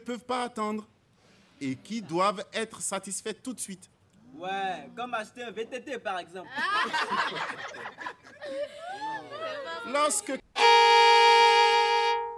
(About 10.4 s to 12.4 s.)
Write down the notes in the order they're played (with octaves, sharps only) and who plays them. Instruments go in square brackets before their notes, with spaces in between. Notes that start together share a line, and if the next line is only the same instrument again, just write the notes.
[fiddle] G#4 A#4